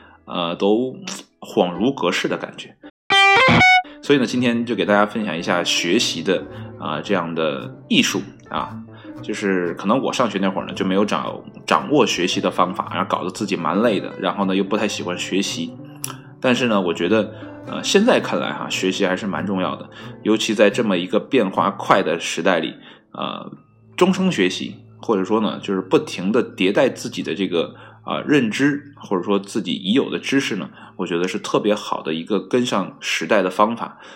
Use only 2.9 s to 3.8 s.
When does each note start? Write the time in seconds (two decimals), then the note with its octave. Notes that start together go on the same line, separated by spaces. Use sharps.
3.12 G4
3.37 A#4 C5
3.48 E2 A#2
3.60 F#5